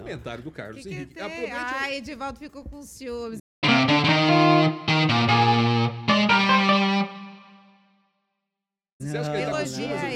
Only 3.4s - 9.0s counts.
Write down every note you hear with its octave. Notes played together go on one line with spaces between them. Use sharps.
D3
C3 A#3
D3 D4
D3
D#3 D#4
F4
D#3
A#2
A#2 G#4
G#3 D5
G3 A#4
C5
D5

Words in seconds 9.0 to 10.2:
Você acha que ele tá com Elogia ciúmes, ele.